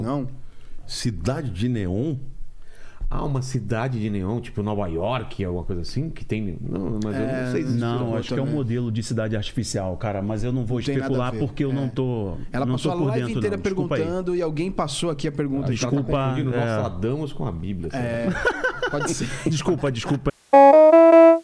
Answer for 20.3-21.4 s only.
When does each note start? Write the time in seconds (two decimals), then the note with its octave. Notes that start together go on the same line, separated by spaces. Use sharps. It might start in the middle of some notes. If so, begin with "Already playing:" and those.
20.53 C#4
20.73 D#4
20.92 E4
21.12 E4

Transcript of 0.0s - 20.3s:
Não? Cidade de Neon? Ah, uma cidade de neon, tipo Nova York, alguma coisa assim, que tem. Não, mas eu não sei se isso Não, acho que é um também. modelo de cidade artificial, cara. Mas eu não vou Não especular porque eu É. não tô. Ela não passou tô a por live dentro, inteira não. Desculpa aí. perguntando e alguém passou aqui a pergunta. Ah, então ela tá desculpa, confundindo é. Nostradamus com a Bíblia. É, pode ser. Desculpa, desculpa.